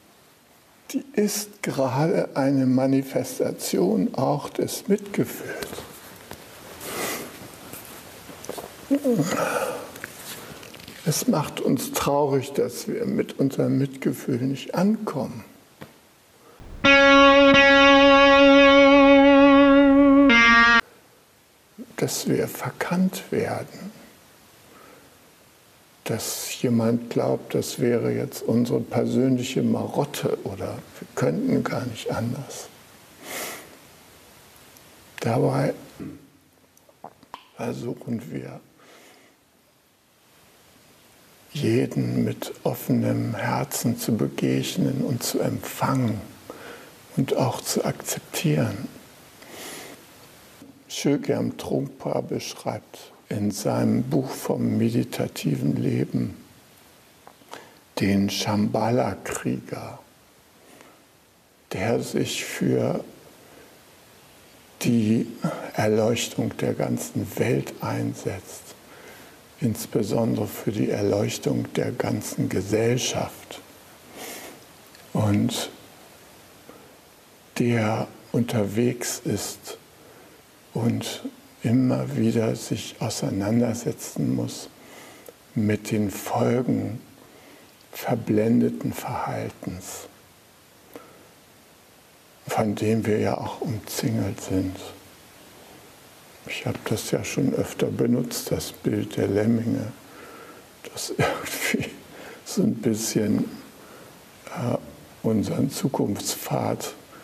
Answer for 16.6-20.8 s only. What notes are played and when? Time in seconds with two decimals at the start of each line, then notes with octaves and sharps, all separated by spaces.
16.85 C#4
17.54 C#4
20.29 A#3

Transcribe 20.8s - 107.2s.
dass wir verkannt werden dass jemand glaubt, das wäre jetzt unsere persönliche Marotte oder könnten gar nicht anders. Dabei versuchen wir, jeden mit offenem Herzen zu begegnen und zu empfangen und auch zu akzeptieren. Schögerm Trunkpa beschreibt in seinem Buch vom meditativen Leben den Shambhala-Krieger, der sich für die Erleuchtung der ganzen Welt einsetzt, insbesondere für die Erleuchtung der ganzen Gesellschaft. Und der unterwegs ist und immer wieder sich auseinandersetzen muss mit den Folgen verblendeten Verhaltens, von dem wir ja auch umzingelt sind. Ich habe das ja schon öfter benutzt, das Bild der Lemminge, das irgendwie so ein bisschen äh, unseren Zukunftspfad